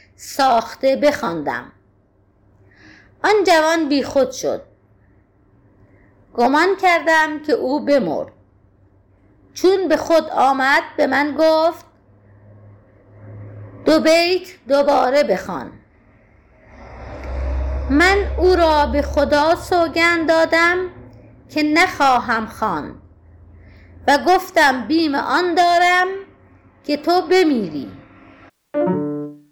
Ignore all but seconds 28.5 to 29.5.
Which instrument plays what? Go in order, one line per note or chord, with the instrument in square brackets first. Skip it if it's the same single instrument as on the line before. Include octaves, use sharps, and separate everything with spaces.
[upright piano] D4
F4
F#3
D3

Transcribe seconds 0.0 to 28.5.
ساخته بخواندم. آن جوان بیخود شد. گمان کردم که او بمرد. چون به خود آمد به من گفت دو بیت دوباره بخوان. من او را به خدا سوگند دادم که نخواهم خواند و گفتم بیم آن دارم که تو بمیری.